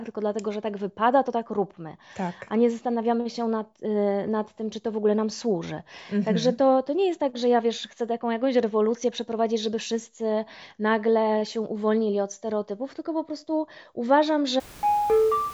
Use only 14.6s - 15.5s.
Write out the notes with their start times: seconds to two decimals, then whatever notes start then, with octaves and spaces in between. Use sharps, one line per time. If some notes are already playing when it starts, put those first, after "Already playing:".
14.83 G#5
15.10 A4
15.32 D6